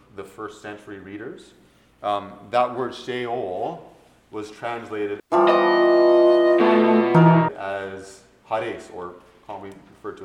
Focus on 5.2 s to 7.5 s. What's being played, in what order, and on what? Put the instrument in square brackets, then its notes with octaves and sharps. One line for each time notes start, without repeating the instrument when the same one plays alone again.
[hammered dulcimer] E3 F3 G3 [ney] F4
[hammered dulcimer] B3 D6 [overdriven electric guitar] D#5
[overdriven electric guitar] B2 [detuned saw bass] A3
[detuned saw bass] E3 [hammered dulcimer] D#4 A#4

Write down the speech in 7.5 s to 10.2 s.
as Hades, or commonly referred to